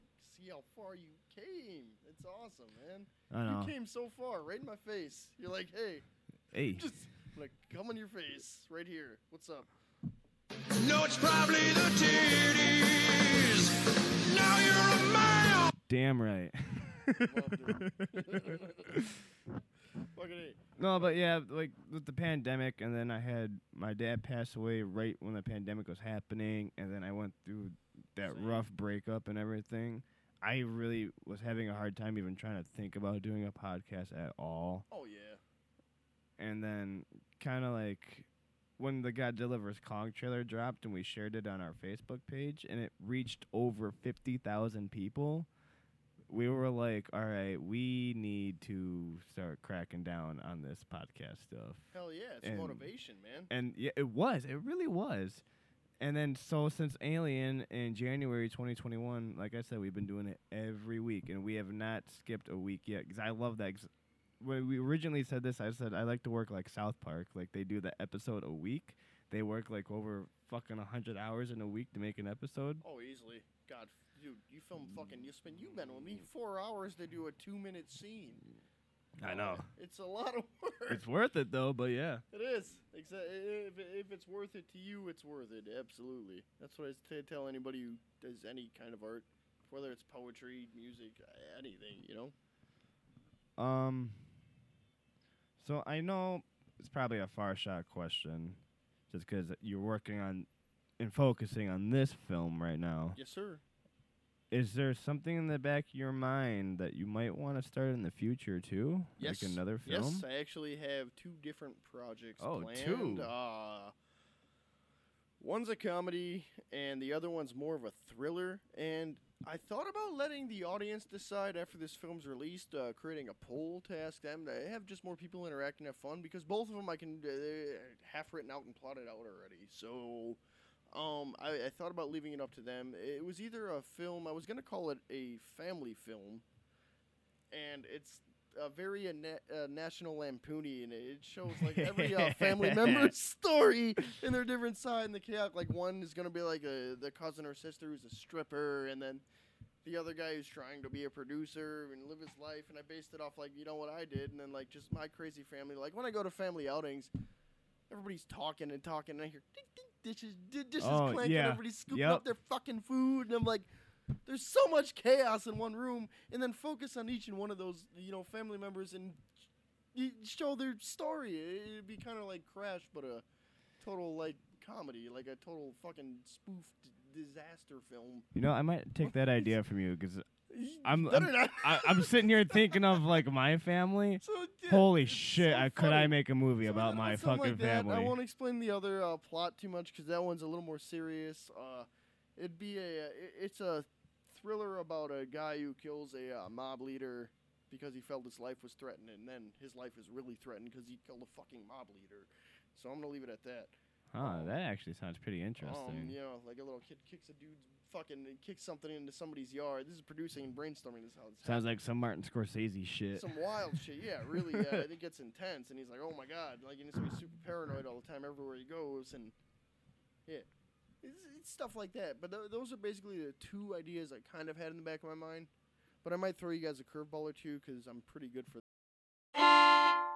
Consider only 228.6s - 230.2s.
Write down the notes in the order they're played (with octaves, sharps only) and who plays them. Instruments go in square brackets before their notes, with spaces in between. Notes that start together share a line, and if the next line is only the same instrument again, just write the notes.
[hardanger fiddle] D4 F4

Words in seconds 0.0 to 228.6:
see how far you came. It's awesome, man. I know. You came so far, right in my face. You're like, hey, Hey, just like come in your face, right here. What's up? No, it's probably the titties. Now you're a man. damn right. Loved it. No, but yeah, like with the pandemic, and then I had my dad pass away right when the pandemic was happening, and then I went through that Same. rough breakup and everything. I really was having a hard time even trying to think about doing a podcast at all. Oh yeah. And then, kind of like when the Godzilla vs. Kong trailer dropped, and we shared it on our Facebook page, and it reached over fifty thousand people. We were like, all right, we need to start cracking down on this podcast stuff. Hell yeah, it's And- motivation, man. And yeah, it was. It really was. And then so since Alien in January 2021, like I said, we've been doing it every week, and we have not skipped a week yet. Because I love that. when we originally said this, I said I like to work like South Park, like they do the episode a week. They work like over fucking hundred hours in a week to make an episode. Oh, easily. God, dude, you film fucking. You spend. You've been with me four hours to do a two-minute scene. I know. It's a lot of work. It's worth it though, but yeah. It is. Exa- If, if it's worth it to you, it's worth it. Absolutely. That's what I tell anybody who does any kind of art, whether it's poetry, music, anything. You know. Um. So I know it's probably a far shot question, just because you're working on and focusing on this film right now. Yes, sir. Is there something in the back of your mind that you might want to start in the future too? Yes. Like another film? Yes, I actually have two different projects Oh, planned. two. Uh, one's a comedy, and the other one's more of a thriller. And I thought about letting the audience decide after this film's released, uh, creating a poll to ask them to have just more people interact and have fun, because both of them I can uh, half written out and plotted out already. So. Um, I, I thought about leaving it up to them. It was either a film. I was gonna call it a family film, and it's a very uh, na- uh, National Lampoony, and it shows like every uh, family member's story in their different side in the chaos. Like one is gonna be like a, the cousin or sister who's a stripper, and then the other guy who's trying to be a producer and live his life, and I based it off like you know what I did, and then like just my crazy family. Like when I go to family outings, everybody's talking and talking, and I hear ding, ding, dishes, di- dishes Oh, clanking, yeah. everybody's scooping Yep. up their fucking food, and I'm like. There's so much chaos in one room, and then focus on each and one of those, you know, family members and show their story. It'd be kind of like Crash, but a total like comedy, like a total fucking spoof d- disaster film. You know, I might take that idea from you because I'm I'm, not. I, I'm sitting here thinking of like my family. So, yeah, Holy shit! so I, could I make a movie So, about my fucking like that. I won't explain the other uh, plot too much because that one's a little more serious. Uh, it'd be a it's a thriller about a guy who kills a uh, mob leader because he felt his life was threatened, and then his life is really threatened because he killed a fucking mob leader. So I'm gonna leave it at that. Huh, that actually sounds pretty Um, interesting. you know, like a little kid kicks a dude's fucking kick something into somebody's yard. This is producing and brainstorming. This how this Sounds like some Martin Scorsese shit. some wild shit. Yeah, really. Uh, it gets intense, and he's like, "Oh my god!" Like, he needs to be super paranoid all the time, everywhere he goes, and yeah, it's, it's stuff like that. But th- those are basically the two ideas I kind of had in the back of my mind. But I might throw you guys a curveball or two because I'm pretty good for